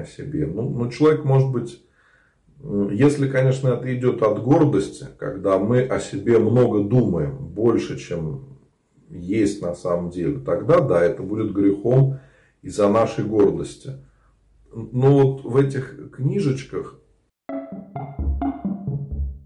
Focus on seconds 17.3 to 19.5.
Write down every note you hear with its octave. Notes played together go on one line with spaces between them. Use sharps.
C#4 E5
G3
C#3 F5
C#2
C#4 F5
G3
C#3
C#2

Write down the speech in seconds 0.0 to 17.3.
о себе? Ну, ну человек может быть, если, конечно, это идет от гордости, когда мы о себе много думаем, больше, чем есть на самом деле, тогда да, это будет грехом из-за нашей гордости. Но вот в этих книжечках